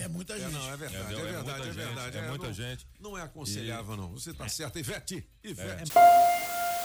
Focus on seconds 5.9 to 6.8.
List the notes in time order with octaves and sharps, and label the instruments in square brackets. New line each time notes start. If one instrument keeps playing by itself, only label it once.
[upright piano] F5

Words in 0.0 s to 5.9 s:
É muita É, gente. não, é verdade, é? É verdade, muita é gente, verdade. é muita não, gente. Não é aconselhável, não. Você tá certo. Ivete, Ivete.